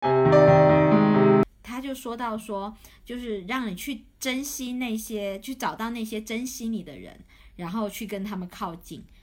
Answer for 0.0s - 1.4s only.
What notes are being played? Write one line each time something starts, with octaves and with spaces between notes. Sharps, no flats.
C3 G#5
D#3
D5
D#3
D#3
G#3
C3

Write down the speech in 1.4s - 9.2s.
他就说到说，就是让你去珍惜那些，去找到那些珍惜你的人，然后去跟他们靠近，